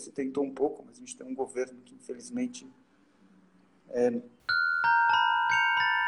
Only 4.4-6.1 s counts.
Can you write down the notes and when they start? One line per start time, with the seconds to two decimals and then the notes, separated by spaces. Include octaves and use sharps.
4.49 F6 F#6
4.84 A#5 G6
5.09 A5 B5
5.50 G6 C#7 F7
5.77 B5 A6